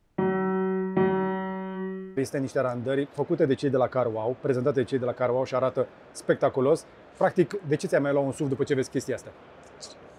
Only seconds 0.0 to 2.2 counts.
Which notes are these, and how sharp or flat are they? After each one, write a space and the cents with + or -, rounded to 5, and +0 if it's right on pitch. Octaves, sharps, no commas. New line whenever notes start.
F#3 +35
F#3 +40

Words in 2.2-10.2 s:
este niște randări făcute de cei de la CarWow, prezentate de cei de la CarWow și arată spectaculos. Practic, de ce ți-ai mai luat un SUV după ce vezi chestia asta?